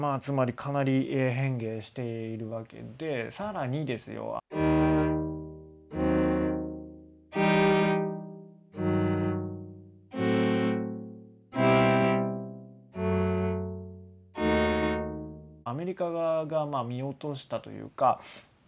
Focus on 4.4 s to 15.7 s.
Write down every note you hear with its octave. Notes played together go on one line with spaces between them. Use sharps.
D#2 D#3 G3
D#2 D#3 F#3 C4
E3 G3 D#4 G4
G2 D#3 F#3
A2 F#3 A3 C4 F#4
B2 G3 C4 E4 G4
F#2 F#3 A3
D#2 D#3 A3 D#4 F#4